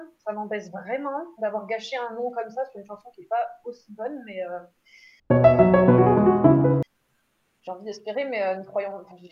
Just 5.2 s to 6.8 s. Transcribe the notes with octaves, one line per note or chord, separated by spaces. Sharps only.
B2 C#5
E5
F#3 E5
C#5
B2 B4
F#4
G#4
G#3
F#4
C#3 E4
B4